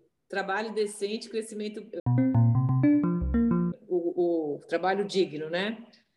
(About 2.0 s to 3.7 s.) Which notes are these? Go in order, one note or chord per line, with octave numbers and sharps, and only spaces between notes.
B2
C4
A#2
C3
C3
D4
F3
C2
A#3
F3